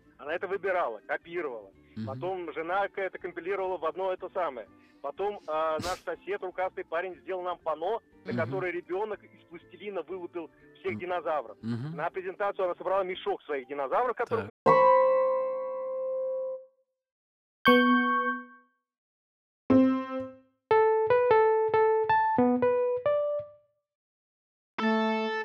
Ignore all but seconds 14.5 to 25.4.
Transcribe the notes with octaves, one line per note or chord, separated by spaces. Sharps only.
C5 B5 C#6
B3 C#6 G6
C4
A4
B4
A4
A4
A5
B3
B4
D5
A3 A4 A5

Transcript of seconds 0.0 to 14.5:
Она это выбирала, копировала. Mm-hmm. Потом жена это компилировала в одно это самое. Потом э, наш сосед, рукастый парень, сделал нам пано, на mm-hmm. которое ребенок из пластилина вылупил всех mm-hmm. динозавров. Mm-hmm. На презентацию она собрала мешок своих динозавров, которых так.